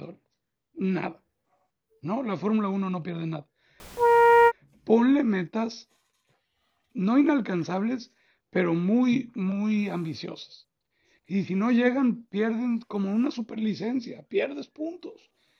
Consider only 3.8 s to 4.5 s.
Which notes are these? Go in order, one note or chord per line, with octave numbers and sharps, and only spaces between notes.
A#4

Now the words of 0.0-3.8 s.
dólares? Nada. No, la Fórmula 1 no pierde nada.